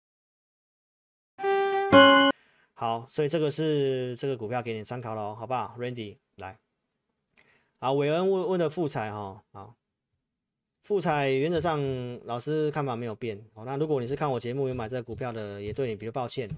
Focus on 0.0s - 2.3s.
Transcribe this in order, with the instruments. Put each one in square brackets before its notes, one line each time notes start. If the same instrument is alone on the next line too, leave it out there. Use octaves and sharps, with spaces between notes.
[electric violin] G4
[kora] C#4 [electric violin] C6 F#6